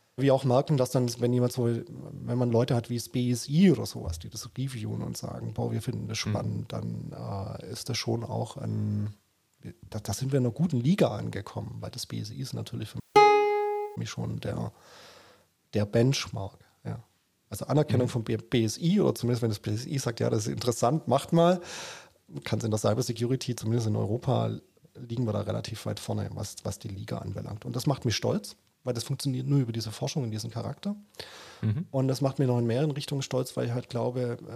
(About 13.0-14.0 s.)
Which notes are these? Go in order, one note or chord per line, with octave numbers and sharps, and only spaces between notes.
G#4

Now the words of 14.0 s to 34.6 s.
mich schon der, der Benchmark. Ja. Also Anerkennung vom B- BSI oder zumindest wenn das BSI sagt, ja, das ist interessant, macht mal, kann es in der Cybersecurity, zumindest in Europa, liegen wir da relativ weit vorne, was, was die Liga anbelangt. Und das macht mich stolz, weil das funktioniert nur über diese Forschung und diesen Charakter. Mhm. Und das macht mir noch in mehreren Richtungen stolz, weil ich halt glaube,